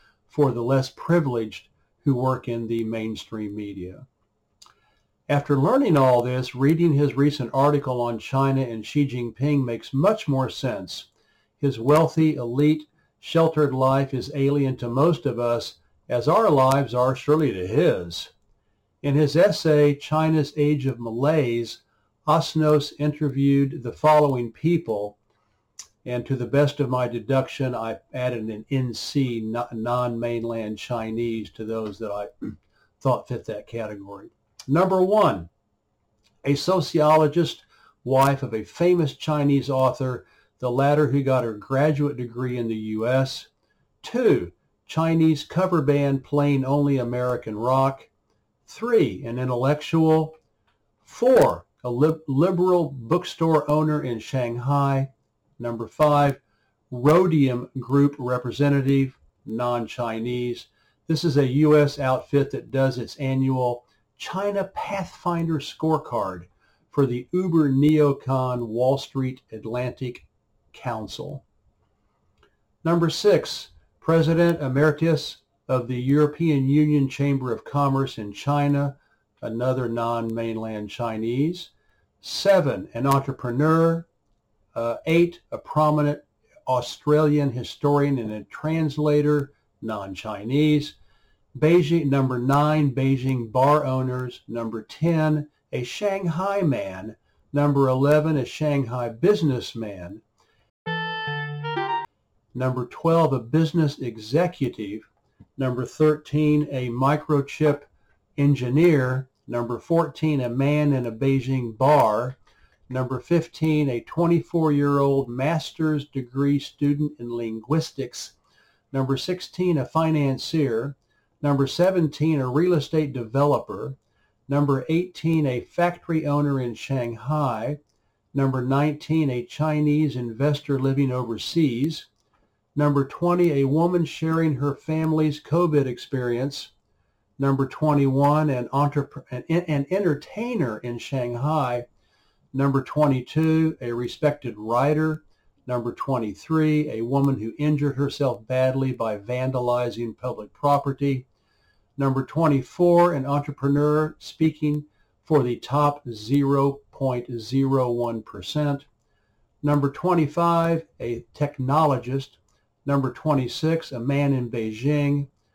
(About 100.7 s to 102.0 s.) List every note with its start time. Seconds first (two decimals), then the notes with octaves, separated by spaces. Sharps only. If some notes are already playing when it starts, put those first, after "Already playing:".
100.87 E3 A4
101.27 D3
101.64 A#4
101.76 F4 G4
101.88 A#5